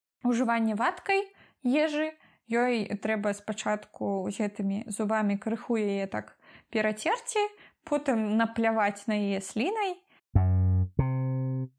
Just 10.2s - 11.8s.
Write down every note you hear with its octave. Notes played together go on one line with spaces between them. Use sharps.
F#2
C3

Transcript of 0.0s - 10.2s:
ужывання вадкай ежы ёй трэба спачатку з гэтымі зубамі крыху яе так перацерці потым напляваць на яе слінай